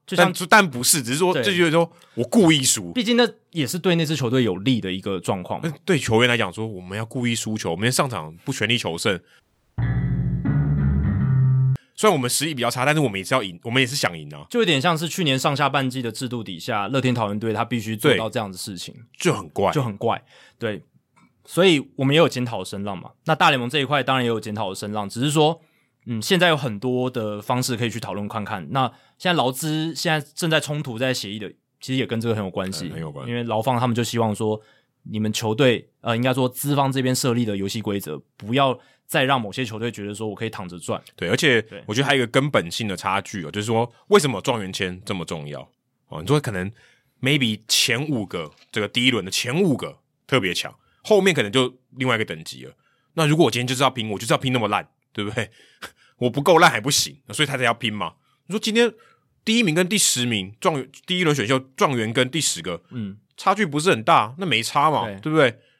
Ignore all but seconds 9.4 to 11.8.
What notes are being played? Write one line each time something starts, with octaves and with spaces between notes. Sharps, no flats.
A#1 C3
C#2 D3 G#3 C#4
D2 C#3 G3
G2 E3 G#3
C3